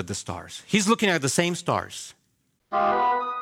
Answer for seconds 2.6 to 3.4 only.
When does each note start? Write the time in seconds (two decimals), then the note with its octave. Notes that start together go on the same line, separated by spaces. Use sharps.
2.72 G#3 F4 G4
2.91 B3 B4
3.20 D#6